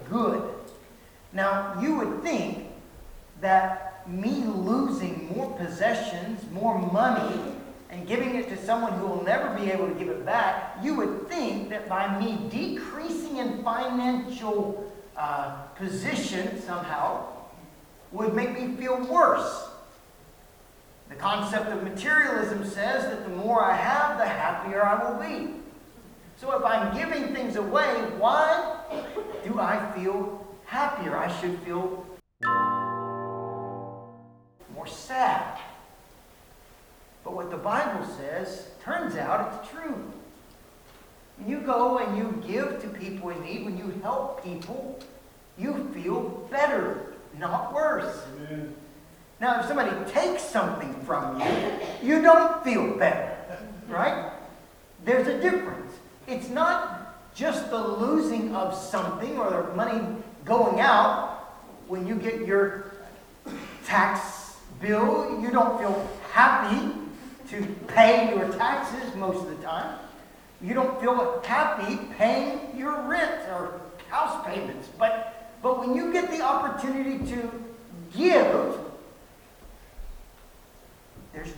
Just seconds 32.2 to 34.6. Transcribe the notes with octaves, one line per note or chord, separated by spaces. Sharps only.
G2 A#2 C6 E6 A6